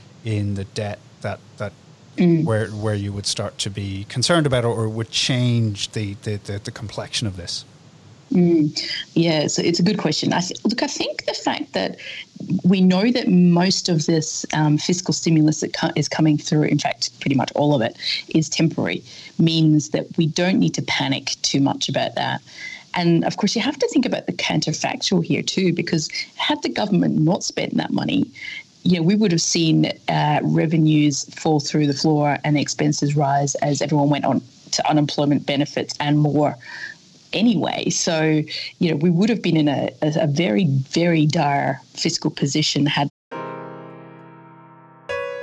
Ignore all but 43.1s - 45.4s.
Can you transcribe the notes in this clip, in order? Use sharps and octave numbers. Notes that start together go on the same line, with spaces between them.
C3 E3 G#3 A#4 C5
B4 C#5